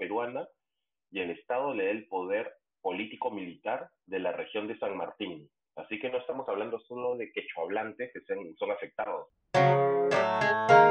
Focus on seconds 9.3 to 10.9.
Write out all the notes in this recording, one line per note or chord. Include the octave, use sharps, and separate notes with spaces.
C#3 F3 F#3 F#4
A2 F#3 G3 A3 G4
G#3 G#4
D#3 G#3 A#3 A#4